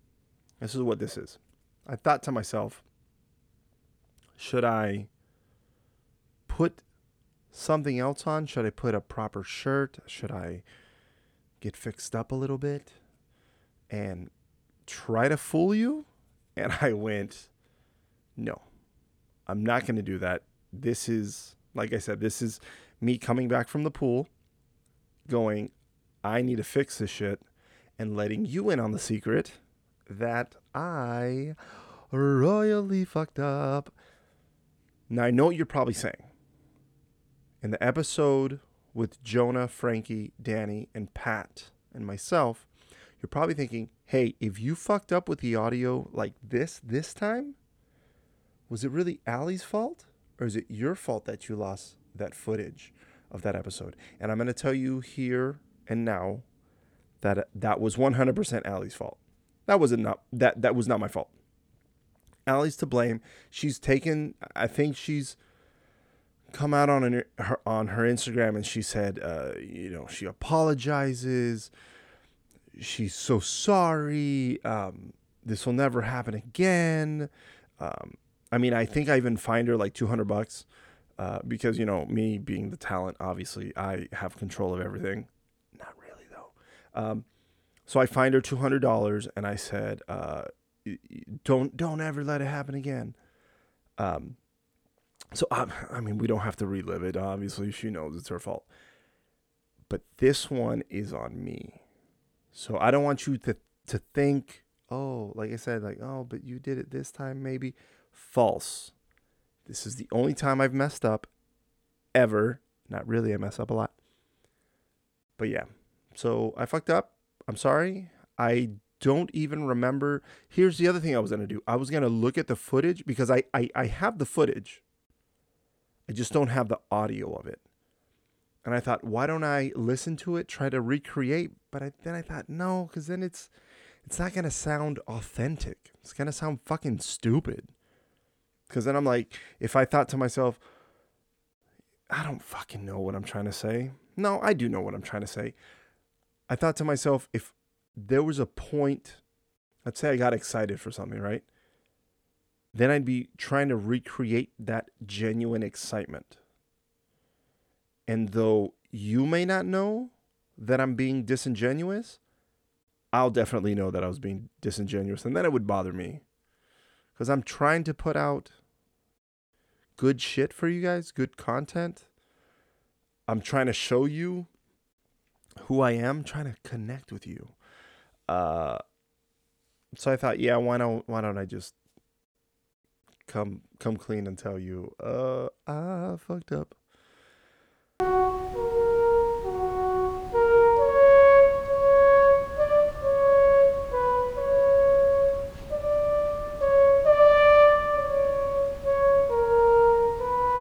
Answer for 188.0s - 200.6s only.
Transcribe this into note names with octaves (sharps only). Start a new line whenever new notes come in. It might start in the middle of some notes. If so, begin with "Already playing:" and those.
Already playing: F#4
A#4
F#4
A#4
C#5
C#5
D5
C#5
B4
C#5
D5
C#5
D5
C#5
C#5
A#4
B4